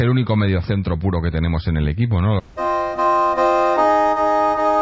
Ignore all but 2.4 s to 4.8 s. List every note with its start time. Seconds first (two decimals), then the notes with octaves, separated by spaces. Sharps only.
2.57 C4 F4 C5 D#5
2.97 C4 F4 C5 D#5
3.36 C4 F4 C5 D#5
3.76 D#4 G#4 D#5
4.16 D#4 G#4 D#5
4.56 D#4 G#4 D#5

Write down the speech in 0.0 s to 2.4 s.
el único mediocentro puro que tenemos en el equipo, ¿no?